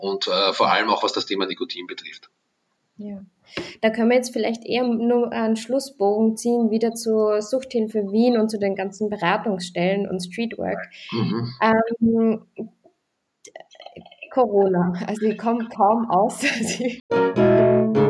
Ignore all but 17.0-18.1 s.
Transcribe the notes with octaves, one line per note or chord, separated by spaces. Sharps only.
F#3 C#4 A#4 D5
B2 G#3 E4 F4
A3
G#2 C#3 D4 A4